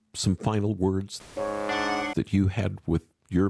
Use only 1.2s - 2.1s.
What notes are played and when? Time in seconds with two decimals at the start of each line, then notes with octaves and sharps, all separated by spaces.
1.37 G#2 C#5
1.69 D4 F#5